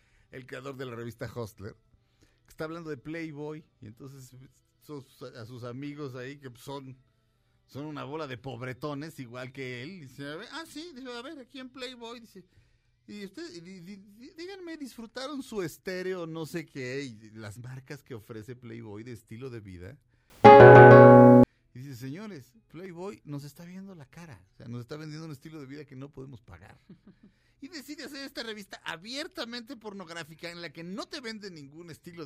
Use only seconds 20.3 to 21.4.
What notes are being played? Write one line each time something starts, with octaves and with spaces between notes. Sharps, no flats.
C#4 G#4
B2
B2
C#4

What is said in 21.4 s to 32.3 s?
Y dice, señores, Playboy nos está viendo la cara, o sea, nos está vendiendo un estilo de vida que no podemos pagar. Y decide hacer esta revista abiertamente pornográfica en la que no te vende ningún estilo